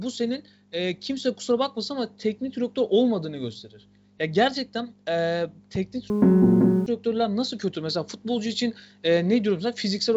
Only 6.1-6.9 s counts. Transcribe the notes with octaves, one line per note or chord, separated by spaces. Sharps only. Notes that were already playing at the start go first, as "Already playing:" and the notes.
Already playing: G#3
F#3
A#2
F#3